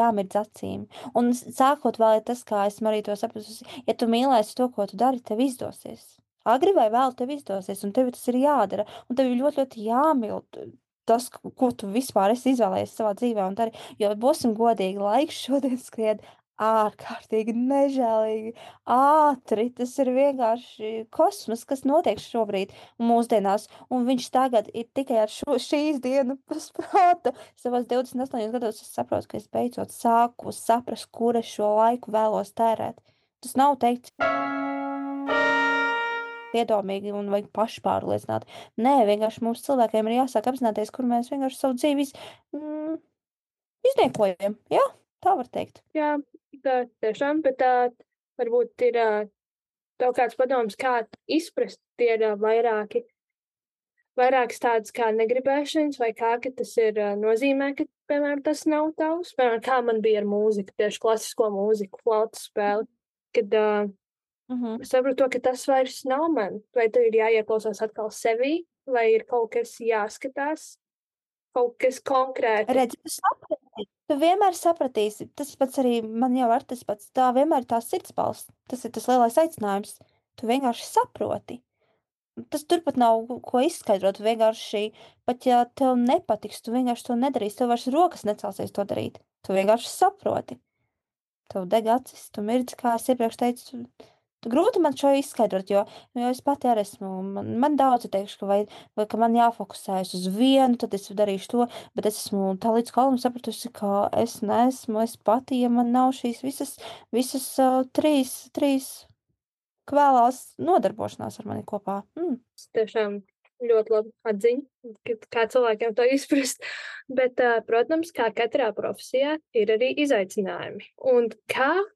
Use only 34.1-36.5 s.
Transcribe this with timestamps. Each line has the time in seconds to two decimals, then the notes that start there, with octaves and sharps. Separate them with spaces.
34.20 C#4 C#5 E5 F5
35.28 A#4 D5 D#5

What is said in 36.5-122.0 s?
iedomīgi un vajag pašpārliecināt. Nē, vienkārši mums cilvēkiem ir jāsāk apzināties, kur mēs vienkārši savu dzīvi mm, izniekojam. Jā, tā var teikt. Jā, tā tiešām, bet tā varbūt ir tev kāds padoms, kā izprast tie ir vairāki, vairākas tādas kā negribēšanas, vai kā, tas ir nozīmē, ka, piemēram, tas nav tavs. Piemēram, kā man bija ar mūziku, tieši klasisko mūziku, flautas spēli, kad uh, Mhm. es saprotu, ka tas vairs nav man, vai tev ir jāieklausās atkal sevī, vai ir kaut kas jāskatās. kaut kas konkrēti. Redzi, tu saprati. Tu vienmēr sapratīsi. Tas pats arī man jau ar tas pats. Tā vienmēr ir tā sirdsbalss. Tas ir tas lielais aicinājums. Tu vienkārši saproti. Tas turpat nav ko izskaidrot. Tu vienkārši, pat ja tev nepatiks, tu vienkārši to nedarīsi. Tev vairs rokas necelsies to darīt. Tu vienkārši saproti. Tev deg acis, tu mirdzi, kā es iepriekš teicu, Grūti man šo izskaidrot, jo, jo es pati arī esmu. Man, man daudz teikšu, ka, vai, vai ka man jāfokusējas uz vienu, tad es darīšu to, bet es esmu tā līdz galam sapratusi, ka es neesmu es pati, ja man nav šīs visas, visas uh, trīs, trīs kvēlās nodarbošanās ar mani kopā. Mm. Tiešām ļoti labi atziņa, kā cilvēkiem to izprast. Bet, protams, kā katrā profesijā, ir arī izaicinājumi. Un kā